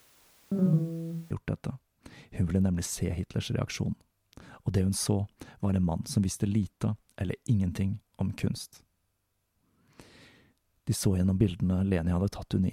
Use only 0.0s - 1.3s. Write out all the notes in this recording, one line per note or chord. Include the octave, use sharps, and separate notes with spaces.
G3
F#3
D#3
E3